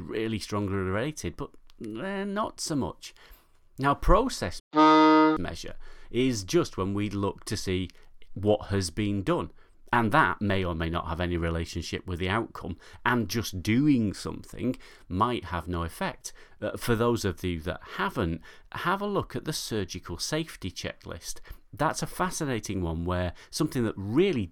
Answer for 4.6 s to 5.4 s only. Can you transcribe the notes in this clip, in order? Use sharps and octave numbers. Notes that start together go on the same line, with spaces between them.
D#3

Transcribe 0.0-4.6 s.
really strongly related, but they're not so much. Now, process